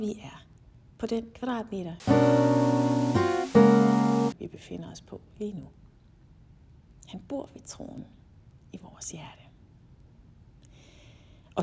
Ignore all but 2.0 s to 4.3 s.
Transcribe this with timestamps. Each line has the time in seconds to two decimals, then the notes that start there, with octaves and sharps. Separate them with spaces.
2.07 B2 C#4 D4 A#4
3.14 C4 F4 F#4
3.55 C#3 G#3 A#3 A#4 F#5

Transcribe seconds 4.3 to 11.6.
vi befinder os på lige nu. Han bor ved troen i vores hjerte. Og